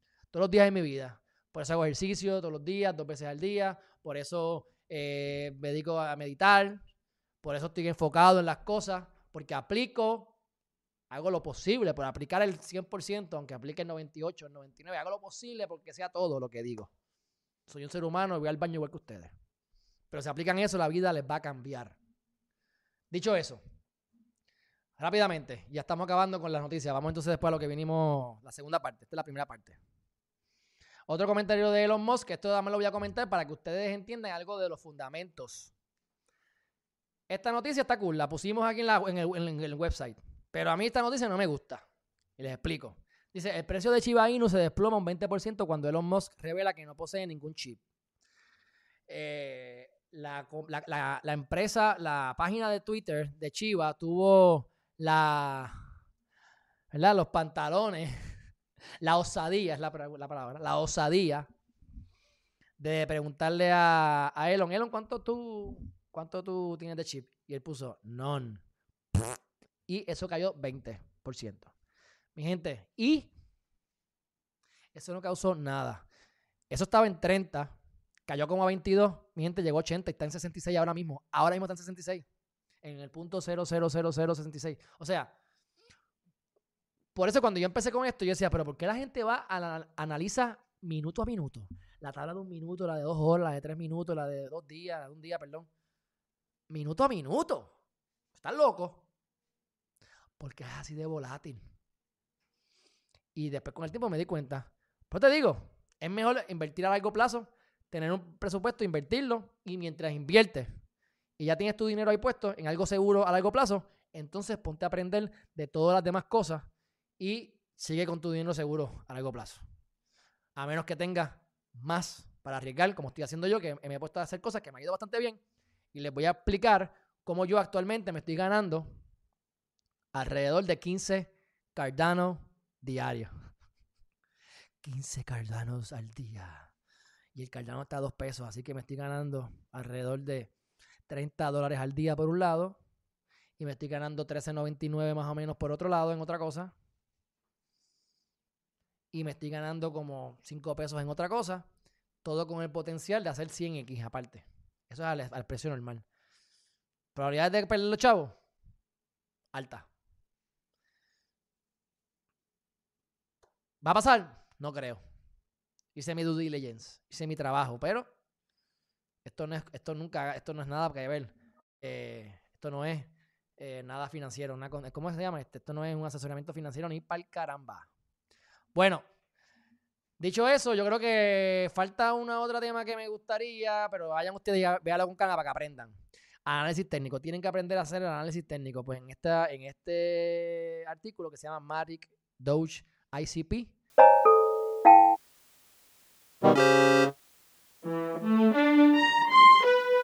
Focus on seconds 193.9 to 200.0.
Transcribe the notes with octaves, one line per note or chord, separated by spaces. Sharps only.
C5 C#5 D#5 G#5 A#5
A4
E4 F5 G5 A5
B2 D#3 G3
C#3 C#4 G4 C5
E3
A3
D4
A#5
C6
B4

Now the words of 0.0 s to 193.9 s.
Todos los días de mi vida. Por eso hago ejercicio todos los días, dos veces al día. Por eso eh, me dedico a meditar. Por eso estoy enfocado en las cosas. Porque aplico Hago lo posible por aplicar el 100%, aunque aplique el 98, el 99. Hago lo posible porque sea todo lo que digo. Soy un ser humano y voy al baño igual que ustedes. Pero si aplican eso, la vida les va a cambiar. Dicho eso, rápidamente, ya estamos acabando con las noticias. Vamos entonces después a lo que vinimos, la segunda parte. Esta es la primera parte. Otro comentario de Elon Musk, esto también lo voy a comentar para que ustedes entiendan algo de los fundamentos. Esta noticia está cool, la pusimos aquí en, el website. Pero a mí esta noticia no me gusta. Y les explico. Dice, el precio de Chiba Inu se desploma un 20% cuando Elon Musk revela que no posee ningún chip. Eh, la, empresa, la página de Twitter de Chiba tuvo la, ¿verdad? Los pantalones, la osadía es la, palabra, la osadía de preguntarle a, Elon, Elon, ¿cuánto tú, ¿cuánto tú tienes de chip? Y él puso, none y eso cayó 20%. Mi gente, y eso no causó nada. Eso estaba en 30, cayó como a 22, mi gente llegó a 80 y está en 66 ahora mismo. Ahora mismo está en 66, en el punto 00066. O sea, por eso cuando yo empecé con esto, yo decía, pero ¿por qué la gente va a analiza minuto a minuto? La tabla de un minuto, la de dos horas, la de tres minutos, la de dos días, la de un día, perdón. Minuto a minuto. Están locos porque es así de volátil. Y después con el tiempo me di cuenta. Pero te digo, es mejor invertir a largo plazo, tener un presupuesto, invertirlo y mientras inviertes y ya tienes tu dinero ahí puesto en algo seguro a largo plazo, entonces ponte a aprender de todas las demás cosas y sigue con tu dinero seguro a largo plazo. A menos que tengas más para arriesgar, como estoy haciendo yo, que me he puesto a hacer cosas que me ha ido bastante bien. Y les voy a explicar cómo yo actualmente me estoy ganando alrededor de 15 Cardano diarios. 15 Cardanos al día. Y el Cardano está a 2 pesos, así que me estoy ganando alrededor de 30 dólares al día por un lado. Y me estoy ganando 13.99 más o menos por otro lado en otra cosa. Y me estoy ganando como 5 pesos en otra cosa. Todo con el potencial de hacer 100x aparte. Eso es al, al precio normal. Probabilidades de perder los chavos, alta. ¿Va a pasar? No creo. Hice mi due diligence, hice mi trabajo, pero esto no es, esto nunca, esto no es nada que ver. Eh, esto no es eh, nada financiero. Una, ¿Cómo se llama? Este? Esto no es un asesoramiento financiero ni para el caramba. Bueno, dicho eso, yo creo que falta una otra tema que me gustaría, pero vayan ustedes y véanlo con calma para que aprendan. Análisis técnico. Tienen que aprender a hacer el análisis técnico. Pues en, esta, en este artículo que se llama Matic Doge ICP,